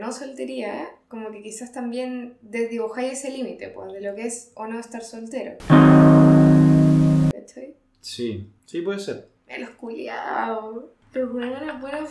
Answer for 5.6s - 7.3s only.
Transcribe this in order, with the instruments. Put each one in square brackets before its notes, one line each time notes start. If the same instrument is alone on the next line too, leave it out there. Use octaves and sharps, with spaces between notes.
[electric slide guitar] D#3 F#3 C4 D#4